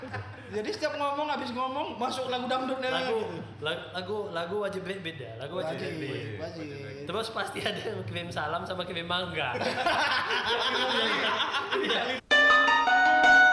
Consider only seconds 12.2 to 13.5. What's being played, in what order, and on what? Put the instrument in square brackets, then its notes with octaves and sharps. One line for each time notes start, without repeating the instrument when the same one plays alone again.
[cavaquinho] D5
D#6
A#5
F#5
D#4
F#5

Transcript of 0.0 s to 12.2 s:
Jadi setiap ngomong habis ngomong masuk lagu dangdutnya lagu lagu lagu lagu wajib beda lagu wajib Wajib, beda wajib. terus pasti ada yang kirim salam sama kirim mangga. Iya,